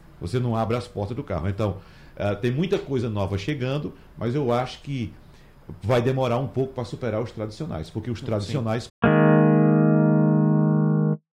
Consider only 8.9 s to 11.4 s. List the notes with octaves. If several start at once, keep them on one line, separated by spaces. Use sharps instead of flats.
D#3 G#3 A#3